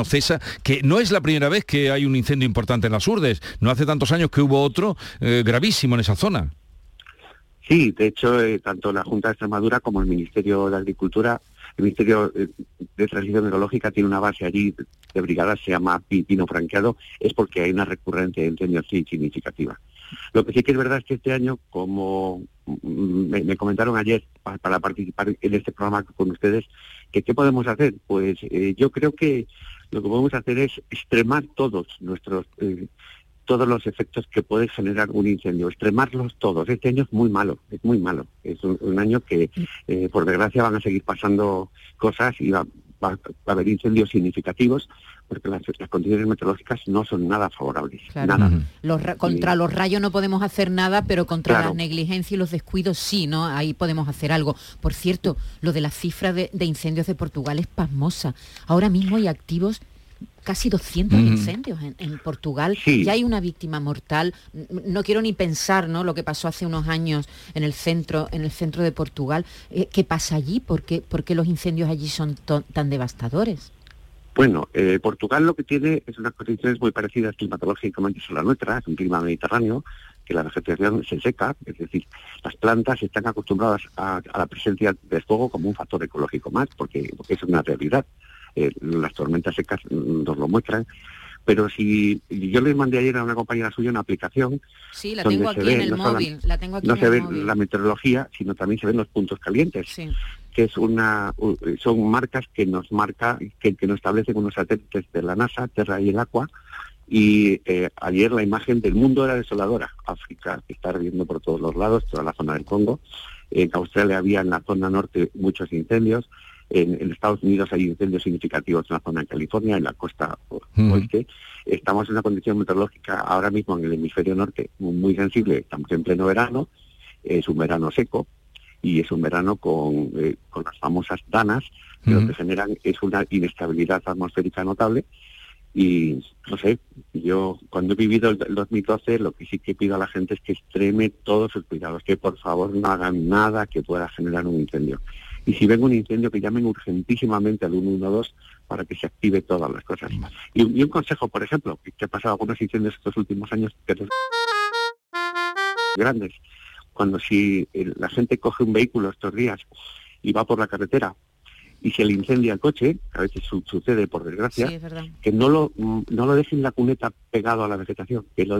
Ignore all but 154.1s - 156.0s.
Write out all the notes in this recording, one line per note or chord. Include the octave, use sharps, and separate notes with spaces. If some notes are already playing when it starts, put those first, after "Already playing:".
C5
A#4
A#4
G#4
A#4
F4
F4
G4
A#4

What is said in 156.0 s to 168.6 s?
grandes, cuando si la gente coge un vehículo estos días y va por la carretera y se le incendia el coche, a veces sucede por desgracia, que no lo, mm, no lo dejen la cuneta pegado a la vegetación, que lo